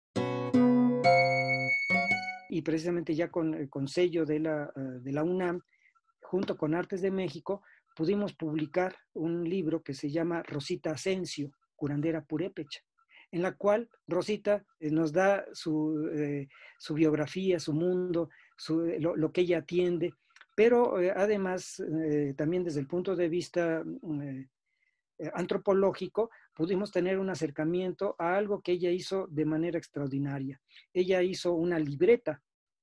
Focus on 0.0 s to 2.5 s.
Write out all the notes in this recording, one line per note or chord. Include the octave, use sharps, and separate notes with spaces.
B2 C#4 F#4
C#3 B3 B4
C3 F5 C#7
F#3 F5
F#5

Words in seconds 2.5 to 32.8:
y precisamente ya con el sello de la, eh, de la UNAM, junto con Artes de México, pudimos publicar un libro que se llama Rosita Asensio, curandera purépecha, en la cual Rosita eh, nos da su, eh, su, biografía, su mundo, lo, lo, que ella atiende, pero eh, además, eh, también desde el punto de vista eh, antropológico, pudimos tener un acercamiento a algo que ella hizo de manera extraordinaria. Ella hizo una libreta